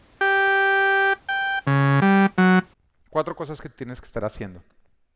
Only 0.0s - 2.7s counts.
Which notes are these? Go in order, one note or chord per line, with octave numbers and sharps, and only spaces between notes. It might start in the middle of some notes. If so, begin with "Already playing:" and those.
G4
G5
C#3
G3
F#3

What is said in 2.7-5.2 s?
Cuatro cosas que tienes que estar haciendo.